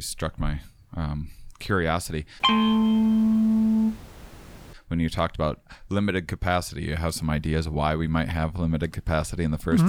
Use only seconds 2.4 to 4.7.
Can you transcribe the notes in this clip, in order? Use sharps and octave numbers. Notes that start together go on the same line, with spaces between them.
A3 C6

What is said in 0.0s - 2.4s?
You struck my um, curiosity